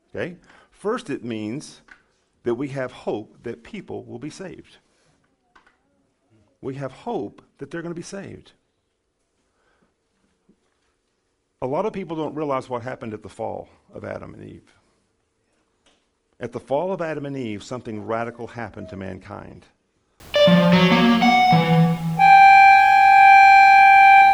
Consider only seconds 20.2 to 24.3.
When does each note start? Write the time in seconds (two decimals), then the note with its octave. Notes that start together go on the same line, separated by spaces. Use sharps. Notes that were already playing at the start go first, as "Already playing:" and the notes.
20.36 D5
20.47 F3
20.73 F#3
20.92 A#3
21.22 F#5
21.52 E3
22.19 G5 G#5